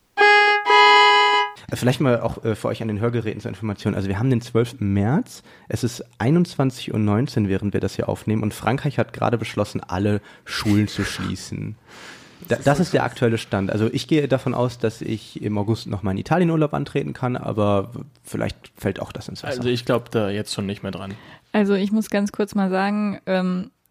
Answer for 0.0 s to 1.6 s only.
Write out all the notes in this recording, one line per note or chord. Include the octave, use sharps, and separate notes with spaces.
G#4
G#4 B5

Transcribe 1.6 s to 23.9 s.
Äh, vielleicht mal auch äh, für euch an den Hörgeräten zur Information. Also wir haben den 12. März. Es ist 21.19 Uhr, während wir das hier aufnehmen. Und Frankreich hat gerade beschlossen, alle Schulen zu schließen. Da, das ist der aktuelle Stand. Also ich gehe davon aus, dass ich im August noch in Italienurlaub antreten kann, aber vielleicht fällt auch das ins Wasser. Also ich glaube da jetzt schon nicht mehr dran. Also ich muss ganz kurz mal sagen, ähm,